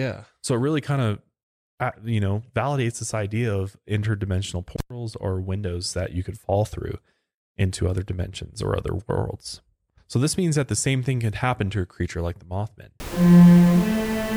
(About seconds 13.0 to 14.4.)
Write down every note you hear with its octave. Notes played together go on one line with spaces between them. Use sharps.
F3
A3